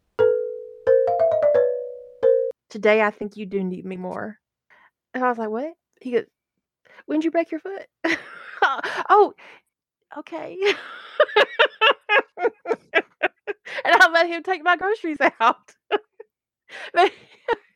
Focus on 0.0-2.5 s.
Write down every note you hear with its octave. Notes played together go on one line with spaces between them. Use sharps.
A4 B4
A#4 C5
F5
E5
D#5
D5
B4 C#5
A#4 C5